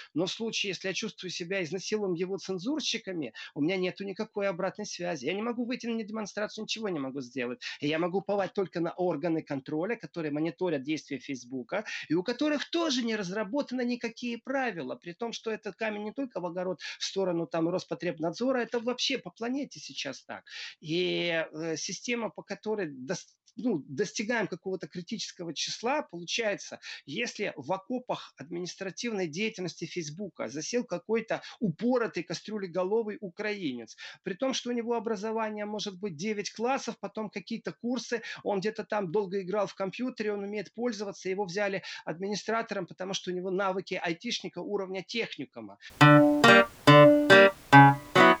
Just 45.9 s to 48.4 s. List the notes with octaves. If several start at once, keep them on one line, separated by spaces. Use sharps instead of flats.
D3
G3 A#3
D3
G3 A#3
C#3
F#3 B3 E4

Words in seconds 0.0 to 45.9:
Но в случае, если я чувствую себя изнасилованным его цензурщиками, у меня нету никакой обратной связи. Я не могу выйти на демонстрацию, ничего не могу сделать. Я могу повать только на органы контроля, которые мониторят действия Фейсбука, и у которых тоже не разработаны никакие правила, при том, что этот камень не только в огород в сторону там Роспотребнадзора, это вообще по планете сейчас так. И э, система, по которой ну, достигаем какого-то критического числа, получается, если в окопах административной деятельности Фейсбука засел какой-то упоротый кастрюлеголовый украинец, при том, что у него образование может быть 9 классов, потом какие-то курсы, он где-то там долго играл в компьютере, он умеет пользоваться, его взяли администратором, потому что у него навыки айтишника уровня техникума.